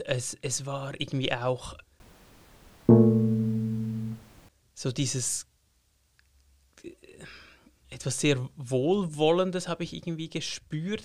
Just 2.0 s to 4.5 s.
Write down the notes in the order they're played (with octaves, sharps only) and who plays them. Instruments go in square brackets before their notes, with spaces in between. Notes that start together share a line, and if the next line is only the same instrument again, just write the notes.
[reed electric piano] A#2 A3